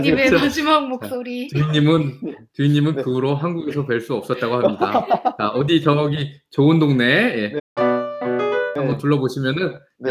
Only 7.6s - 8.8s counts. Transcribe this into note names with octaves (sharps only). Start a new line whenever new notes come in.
B2 B3 D5
B2 B3
G#4
B4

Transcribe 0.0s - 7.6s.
주인님의 진짜. 마지막 목소리. 주인님은, 주인님은 네. 그 후로 한국에서 뵐 수 없었다고 합니다. 자, 어디 저기 좋은 동네, 예, 네.